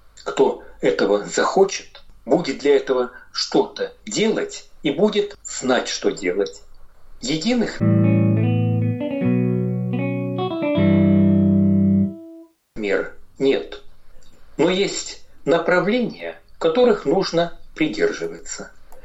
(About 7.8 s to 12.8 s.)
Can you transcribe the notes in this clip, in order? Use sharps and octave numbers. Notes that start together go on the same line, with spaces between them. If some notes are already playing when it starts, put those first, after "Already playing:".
Already playing: A2 E3 G3
C#4
A3
B3
B3
D4
C#4
B2 F#3 B3
B3
C#4
F#4
E4
D4
G2 E3 G3 E4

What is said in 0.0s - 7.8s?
кто этого захочет, будет для этого что-то делать и будет знать, что делать. Единых